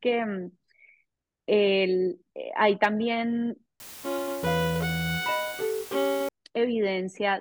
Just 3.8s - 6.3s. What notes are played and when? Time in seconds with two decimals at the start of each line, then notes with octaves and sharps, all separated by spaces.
4.04 C#4 F4
4.43 E2 B4 F5
4.82 F#5
5.26 D#5 A5 B5
5.59 G4 A4
5.91 C#4 G4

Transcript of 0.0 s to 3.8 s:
que mm, el, eh, hay también